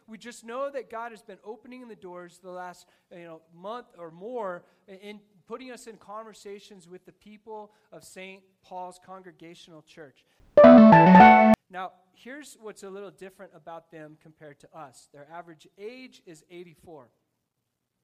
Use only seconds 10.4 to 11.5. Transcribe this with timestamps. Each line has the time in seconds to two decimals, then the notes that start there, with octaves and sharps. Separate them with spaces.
10.57 D5
10.64 B3 E5
10.78 A3
10.92 E3 A5
11.06 F#3
11.15 A5
11.20 A3 F#5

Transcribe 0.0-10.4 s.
We just know that God has been opening the doors the last you know, month or more in putting us in conversations with the people of St. Paul's Congregational Church.